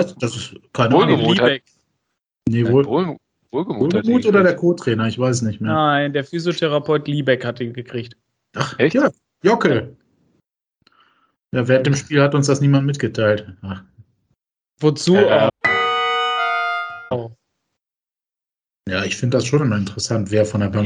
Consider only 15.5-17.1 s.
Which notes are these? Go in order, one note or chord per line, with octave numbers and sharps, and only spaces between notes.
A#4 F#5 D#6 B6
F5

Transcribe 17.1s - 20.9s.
auch? Ja, ich finde das schon immer interessant, wer von der Bank.